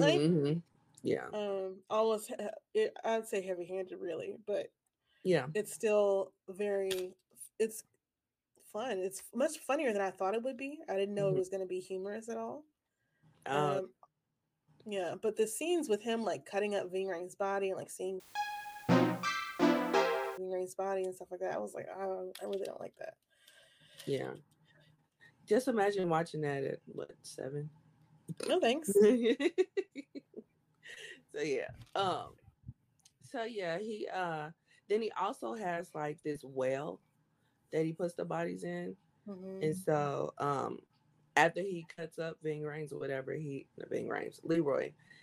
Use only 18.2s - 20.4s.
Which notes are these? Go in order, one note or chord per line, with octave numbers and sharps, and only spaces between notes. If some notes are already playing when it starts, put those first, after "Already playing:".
G#5
B2 F3 F#3 C4 D#4
D6 E6 G6 B6 C7
F3 B3 D4 E4
G4 A#4 C5 E5 G#5